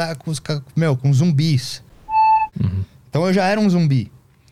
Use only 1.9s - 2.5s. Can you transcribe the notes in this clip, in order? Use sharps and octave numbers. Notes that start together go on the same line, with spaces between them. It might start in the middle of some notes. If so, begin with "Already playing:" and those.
A5